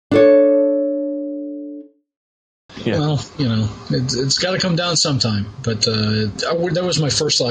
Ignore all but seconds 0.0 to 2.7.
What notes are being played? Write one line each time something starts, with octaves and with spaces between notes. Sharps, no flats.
D4 A4 C#5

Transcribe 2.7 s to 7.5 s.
Yeah. Well, you know, it, it's got to come down sometime. But uh, I that was my first thought.